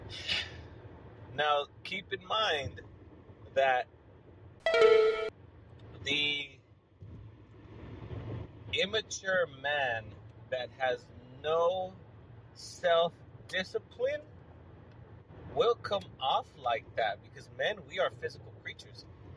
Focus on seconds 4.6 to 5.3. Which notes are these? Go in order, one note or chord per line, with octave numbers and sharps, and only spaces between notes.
E5
A#4
A4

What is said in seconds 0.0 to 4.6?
Now, keep in mind that